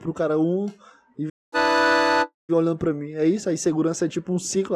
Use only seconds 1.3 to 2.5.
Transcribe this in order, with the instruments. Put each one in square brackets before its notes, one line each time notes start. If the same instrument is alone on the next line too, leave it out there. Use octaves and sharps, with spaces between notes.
[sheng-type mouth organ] D4 E4 B4 A5 D#6 F#6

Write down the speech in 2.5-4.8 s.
olhando para mim. É isso, a insegurança é tipo um ciclo,